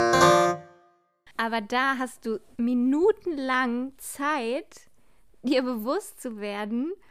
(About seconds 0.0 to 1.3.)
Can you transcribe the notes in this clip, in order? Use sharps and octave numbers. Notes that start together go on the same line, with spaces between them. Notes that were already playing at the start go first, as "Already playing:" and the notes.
Already playing: A#2
C4
F3 D4